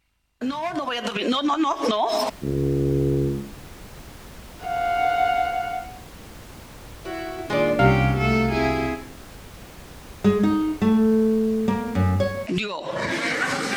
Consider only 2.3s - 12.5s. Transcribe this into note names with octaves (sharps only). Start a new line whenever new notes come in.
C#2
F5 F#5
E4 F#4
A#2 D#3 G#3 D4 F4 D5
C2 C3 C#4 F#4 G4 F5
A3 A4
C4 E4 G#4
G#3
D#4
A3
A#3
F#2
C#5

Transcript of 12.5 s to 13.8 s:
Digo,